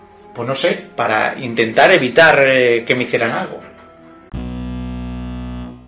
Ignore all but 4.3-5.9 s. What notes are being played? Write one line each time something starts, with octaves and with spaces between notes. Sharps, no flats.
B1 B2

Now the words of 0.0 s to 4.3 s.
pues no sé, para intentar evitar eh, que me hicieran algo.